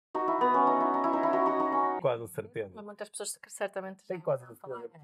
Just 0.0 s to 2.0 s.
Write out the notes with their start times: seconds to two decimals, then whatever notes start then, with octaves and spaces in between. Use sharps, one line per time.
0.15 D#4 F#4
0.28 E4
0.41 B3
0.54 C#4
0.67 D#4
0.81 E4
0.94 D#4
1.04 E4
1.13 D#4
1.23 E4
1.33 D#4 F#4
1.46 D#4 F#4
1.60 D#4
1.72 C#4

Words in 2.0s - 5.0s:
quase a certeza. Muitas pessoas certamente já quase a certeza. Falar,